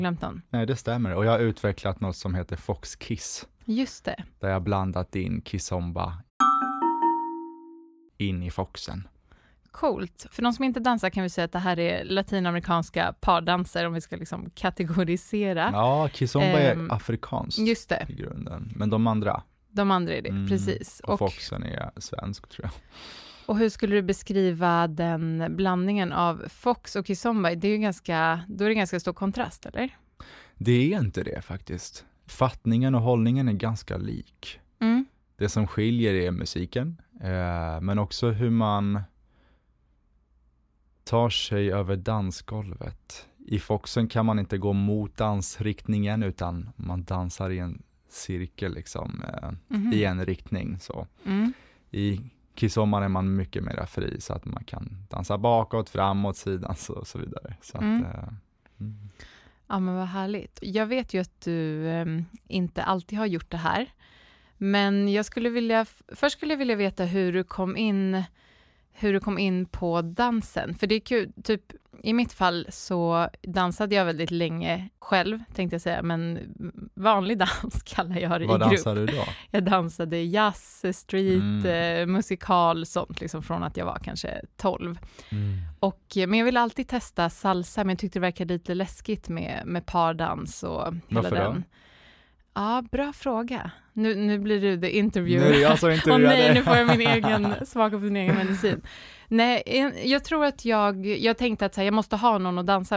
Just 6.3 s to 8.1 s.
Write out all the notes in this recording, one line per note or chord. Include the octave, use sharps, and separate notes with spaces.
C#4 D6 E6
C#4
E4
E4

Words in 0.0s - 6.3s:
glömt dem? Nej, det stämmer. Och jag har utvecklat något som heter Fox Kiss. Just det, Där jag blandat in kizomba